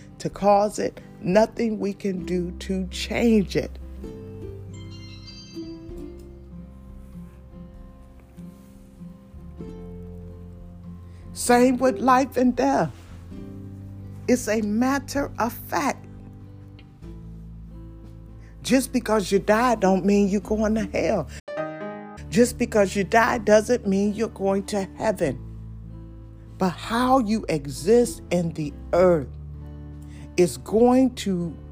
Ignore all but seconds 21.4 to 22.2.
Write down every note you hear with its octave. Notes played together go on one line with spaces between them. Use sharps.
D5
D#3 D#5
G#3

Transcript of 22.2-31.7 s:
Just because you die doesn't mean you're going to heaven. But how you exist in the earth is going to